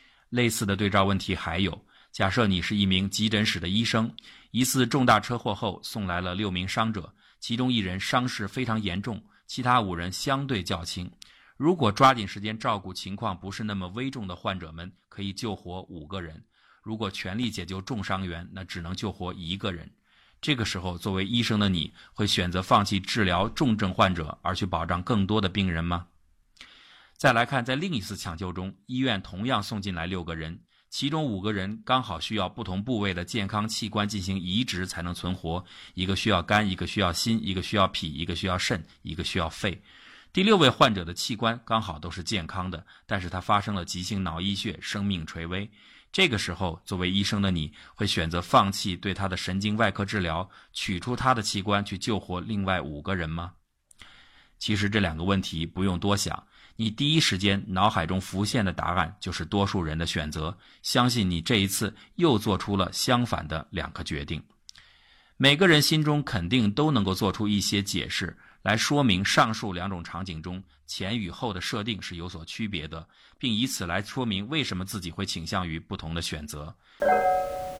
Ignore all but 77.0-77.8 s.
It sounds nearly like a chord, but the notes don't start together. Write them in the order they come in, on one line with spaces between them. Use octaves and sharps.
D5 C#5 F#5 A#4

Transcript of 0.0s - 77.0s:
类似的对照问题还有。假设你是一名急诊室的医生，一次重大车祸后送来了六名伤者，其中一人伤势非常严重，其他五人相对较轻。如果抓紧时间照顾情况不是那么危重的患者们，可以救活五个人；如果全力解救重伤员，那只能救活一个人。这个时候，作为医生的你会选择放弃治疗重症患者，而去保障更多的病人吗？再来看，在另一次抢救中，医院同样送进来六个人。其中五个人刚好需要不同部位的健康器官进行移植才能存活，一个需要肝，一个需要心，一个需要脾，一个需要肾，一个需要肺。第六位患者的器官刚好都是健康的，但是他发生了急性脑溢血，生命垂危。这个时候，作为医生的你会选择放弃对他的神经外科治疗，取出他的器官去救活另外五个人吗？其实这两个问题不用多想。你第一时间脑海中浮现的答案就是多数人的选择。相信你这一次又做出了相反的两个决定。每个人心中肯定都能够做出一些解释来说明上述两种场景中前与后的设定是有所区别的，并以此来说明为什么自己会倾向于不同的选择。